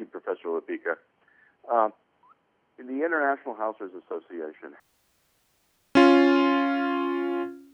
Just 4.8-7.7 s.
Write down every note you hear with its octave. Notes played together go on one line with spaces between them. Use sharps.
C#4 F4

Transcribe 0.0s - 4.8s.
you, Professor Lupica. Uh, the International Housewares Association